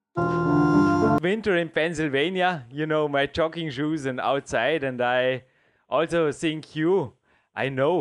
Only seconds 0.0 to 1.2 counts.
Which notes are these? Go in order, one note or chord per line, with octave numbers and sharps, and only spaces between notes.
E1 F4
D2 D3
G2
D3 A3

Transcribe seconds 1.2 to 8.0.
winter in Pennsylvania, you know, my jogging shoes and outside. And I also think you, I know